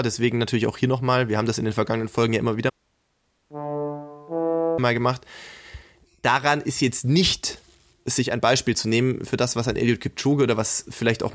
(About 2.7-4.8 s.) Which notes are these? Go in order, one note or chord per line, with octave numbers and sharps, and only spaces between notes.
D3
E3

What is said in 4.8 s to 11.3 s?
mal gemacht. Daran ist jetzt nicht sich ein Beispiel zu nehmen für das, was ein Eliud Kipchoge oder was vielleicht auch